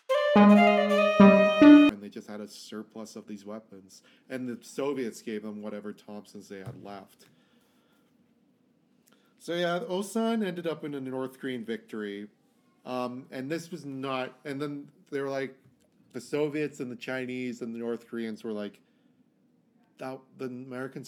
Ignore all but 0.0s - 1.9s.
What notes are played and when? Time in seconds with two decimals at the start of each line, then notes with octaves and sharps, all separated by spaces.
0.09 C5
0.15 D5
0.36 G#3 D#5
0.49 D#5
0.56 F5
0.67 D#5
0.77 D5
0.89 D5
0.98 D#5
1.20 G3
1.61 D4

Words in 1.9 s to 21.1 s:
and they just had a surplus of these weapons. And the Soviets gave them whatever Thompsons they had left. So yeah, Osan ended up in a North Korean victory. Um, and this was not, and then they were like, the Soviets and the Chinese and the North Koreans were like, the Americans